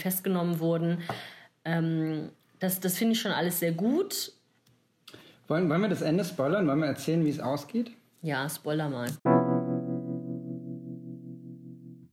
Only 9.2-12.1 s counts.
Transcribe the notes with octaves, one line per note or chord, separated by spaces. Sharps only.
C3 F3 B3 C#4 E4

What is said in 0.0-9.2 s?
festgenommen wurden. Ähm, das das finde ich schon alles sehr gut. wollen, wollen wir das Ende spoilern? Wollen wir erzählen, wie es ausgeht? Ja, Spoiler mal.